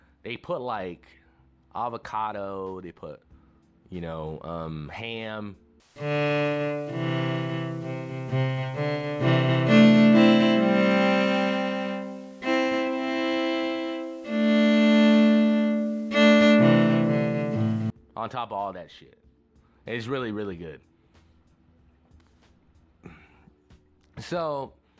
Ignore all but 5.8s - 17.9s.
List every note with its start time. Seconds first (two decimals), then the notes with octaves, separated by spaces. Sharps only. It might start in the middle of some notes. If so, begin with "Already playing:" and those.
5.99 D3
6.91 C3 E3
7.83 C3
8.29 C3
8.76 D3
9.21 C3 E3
9.68 A3 D4
10.14 C4 E4
10.59 G3 C4
12.44 C4 E4
12.90 C4 E4
14.29 A3 D4
16.13 A3 D4
16.59 C3 E3
17.06 D3
17.52 A2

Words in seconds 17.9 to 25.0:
on top of all that shit. It's really, really good. So